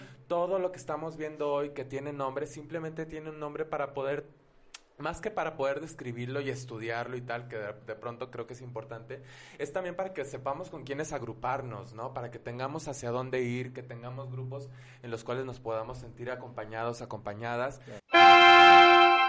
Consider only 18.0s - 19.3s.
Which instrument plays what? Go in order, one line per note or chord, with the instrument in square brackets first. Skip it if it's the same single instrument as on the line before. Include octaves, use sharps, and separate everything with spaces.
[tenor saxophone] F4 [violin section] G5 C6 E6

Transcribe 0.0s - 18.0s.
Todo lo que estamos viendo hoy que tiene nombre, simplemente tiene un nombre para poder más que para poder describirlo y estudiarlo y tal, que de, pronto creo que es importante, es también para que sepamos con quiénes agruparnos, ¿no? Para que tengamos hacia dónde ir, que tengamos grupos en los cuales nos podamos sentir acompañados, acompañadas